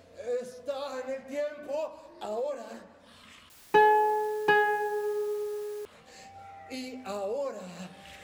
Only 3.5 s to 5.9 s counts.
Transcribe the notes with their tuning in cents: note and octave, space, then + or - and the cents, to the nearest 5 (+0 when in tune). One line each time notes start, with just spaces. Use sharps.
G#4 +45
G#4 +10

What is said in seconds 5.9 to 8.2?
y ahora